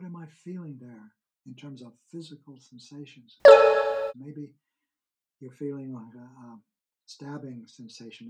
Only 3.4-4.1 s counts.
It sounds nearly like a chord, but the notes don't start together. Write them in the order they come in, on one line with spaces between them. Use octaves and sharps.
C#5 A4 G#5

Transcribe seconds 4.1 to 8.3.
Maybe you're feeling like a, a stabbing sensation